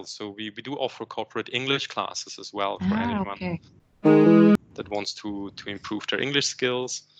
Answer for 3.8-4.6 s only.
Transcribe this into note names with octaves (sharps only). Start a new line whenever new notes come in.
D#3 G#3
E3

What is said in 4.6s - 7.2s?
that wants to to improve their English skills.